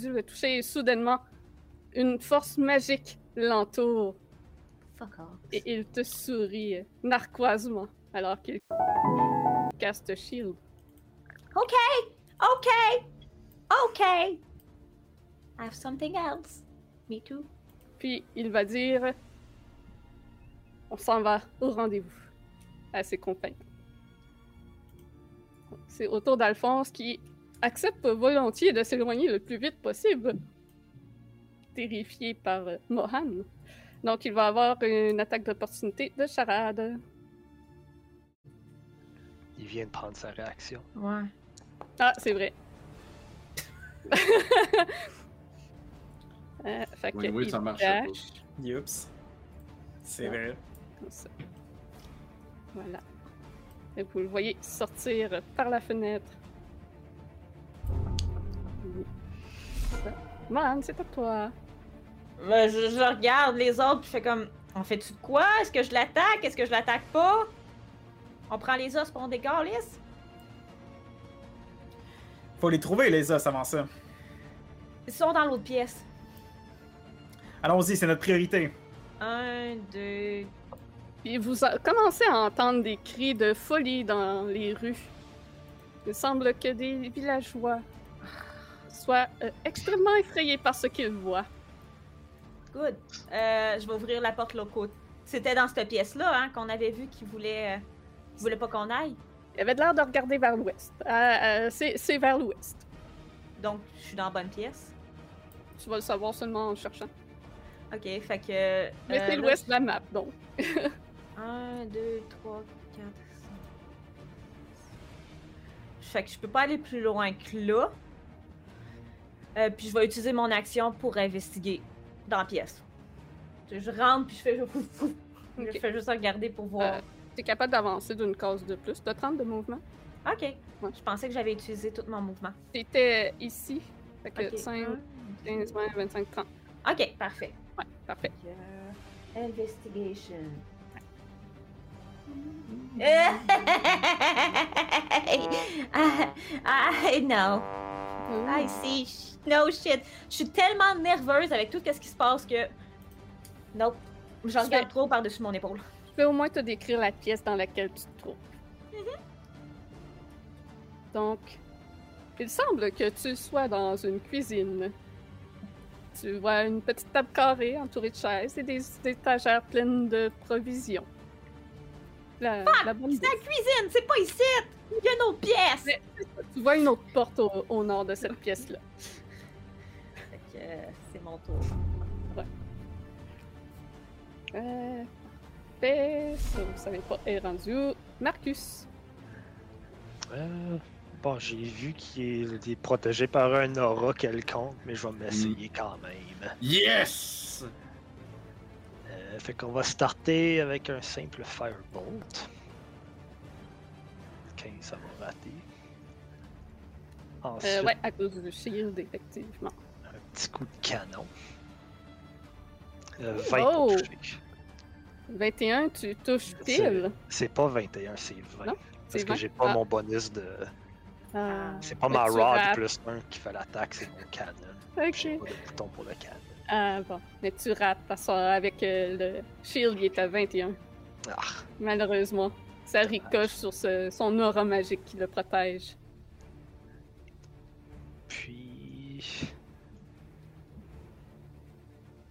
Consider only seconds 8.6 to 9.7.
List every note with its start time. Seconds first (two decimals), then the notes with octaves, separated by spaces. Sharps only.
8.71 E5
8.80 F#5
8.88 G#5
8.95 A5
9.04 C#3 E3 B3 B5
9.18 A5
9.32 G#5
9.46 F#5
9.55 A5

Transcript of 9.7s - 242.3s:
caste Shield. Ok! Ok! Ok! I have something else. Me too. Puis il va dire On s'en va au rendez-vous à ses compagnons. C'est au tour d'Alphonse qui accepte volontiers de s'éloigner le plus vite possible, terrifié par euh, Mohan. Donc il va avoir une attaque d'opportunité de charade. Il vient de prendre sa réaction. Ouais. Ah, c'est vrai. euh, fait que Oui, ça marche. Youps. C'est vrai. Comme ça. Voilà. Et vous le voyez sortir par la fenêtre. Man, c'est à toi. Ben, je, je regarde les autres, puis je fais comme. On fait-tu de quoi? Est-ce que je l'attaque? Est-ce que je l'attaque pas? On prend les os pour on décalisse? Faut les trouver, les os, avant ça. Ils sont dans l'autre pièce. Allons-y, c'est notre priorité. Un, deux. Puis vous commencez à entendre des cris de folie dans les rues. Il semble que des villageois soient euh, extrêmement effrayés par ce qu'ils voient. Good. Euh, je vais ouvrir la porte l'autre côté. C'était dans cette pièce-là hein, qu'on avait vu qu'ils voulaient, euh, voulaient pas qu'on aille. Il avait l'air de regarder vers l'ouest. Euh, c'est vers l'ouest. Donc, je suis dans la bonne pièce. Tu vas le savoir seulement en cherchant. Ok, fait que. Mais c'est l'ouest de la map, donc. 1, 2, 3, 4, 5. Fait que je peux pas aller plus loin que là. Euh, puis je vais utiliser mon action pour investiguer dans la pièce. Je rentre puis je fais, je Ok. fais juste regarder pour voir. Euh, T'es capable d'avancer d'une case de plus, de 30 de mouvement. Ok. Je pensais que j'avais utilisé tout mon mouvement. T'étais ici. Fait que Ok. 5, Un, 15, 20, 25, 30. Ok, parfait. Ouais, parfait. Euh, investigation. I, I know. I see. No shit. Je suis tellement nerveuse avec tout ce qui se passe que. Nope. Je regarde trop par-dessus mon épaule. Je peux au moins te décrire la pièce dans laquelle tu te trouves. Donc, il semble que tu sois dans une cuisine. Tu vois une petite table carrée entourée de chaises et des étagères pleines de provisions. La, la bonne C'est la cuisine, c'est pas ici! Il y a une autre pièce! Mais- Tu vois une autre porte au, au nord de cette pièce-là. Fait que euh, c'est mon tour. Euh, parfait. Ça, vous savez pas, est rendu où? Marcus. Euh, bon, j'ai vu qu'il est protégé par un aura quelconque, mais je vais m'essayer quand même. Yes! Euh, fait qu'on va starter avec un simple Firebolt. 15, ça va rater. Ensuite, Euh, ouais, à cause du shield, effectivement. un petit coup de canon. Euh, 20 Oh! pour toucher. 21, tu touches pile? C'est pas 21, c'est 20. Non, Parce que 20. j'ai pas Ah. mon bonus de. Ah, C'est pas Mais ma rod rates. plus 1 qui fait l'attaque, c'est mon canon. J'ai ok. pas de bouton pour le canon. Ah, bon. Mais tu rates parce qu'avec euh, le shield, il est à 21. Ah, Malheureusement. Ça ricoche sur ce- son aura magique qui le protège. puis.